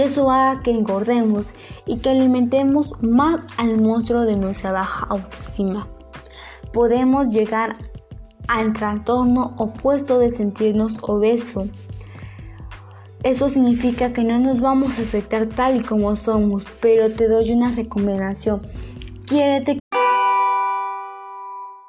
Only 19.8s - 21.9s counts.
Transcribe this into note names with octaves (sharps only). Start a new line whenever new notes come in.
G4 B4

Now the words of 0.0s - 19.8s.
eso haga que engordemos y que alimentemos más al monstruo de nuestra baja autoestima. Podemos llegar al trastorno opuesto de sentirnos obeso. Eso significa que no nos vamos a aceptar tal y como somos, pero te doy una recomendación Quiérete